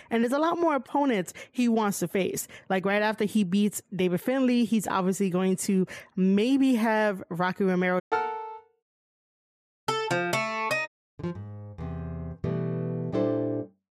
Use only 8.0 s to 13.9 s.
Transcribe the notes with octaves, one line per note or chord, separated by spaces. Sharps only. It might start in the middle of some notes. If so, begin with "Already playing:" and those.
A4 A#4 F#5 A5 F6
A4
F3
A3
D#4
D3 F3
G#2
E2 C3
B2 E3 G3 A3 B3
A#2 G3 D4 E4 A4 C5